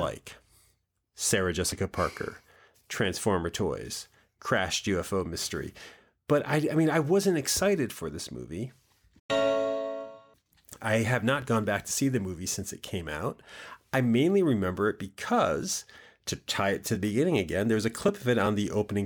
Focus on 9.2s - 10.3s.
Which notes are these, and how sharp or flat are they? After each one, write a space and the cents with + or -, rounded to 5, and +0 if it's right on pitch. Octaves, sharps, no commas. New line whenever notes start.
A3 +0 C#4 +0 A#5 +0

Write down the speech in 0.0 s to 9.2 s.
like. Sarah Jessica Parker, Transformer toys, crashed UFO mystery. But I, I mean, I wasn't excited for this movie.